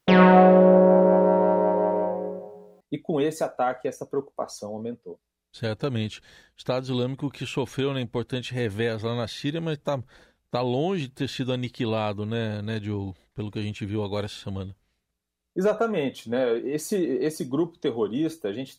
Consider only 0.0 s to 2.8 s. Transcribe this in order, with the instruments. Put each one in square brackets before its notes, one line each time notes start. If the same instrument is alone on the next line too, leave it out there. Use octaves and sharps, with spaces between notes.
[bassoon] G#2 [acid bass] F#3